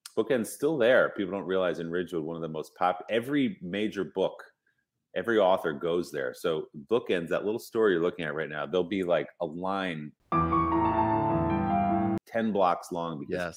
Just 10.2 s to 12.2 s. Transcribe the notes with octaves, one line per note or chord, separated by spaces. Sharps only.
E2 D6
E2 C#6
A2 A#5
A5
A2
A5
D3
E2
G2 G5
G2 F5
A2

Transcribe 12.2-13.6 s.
10 blocks long because yes.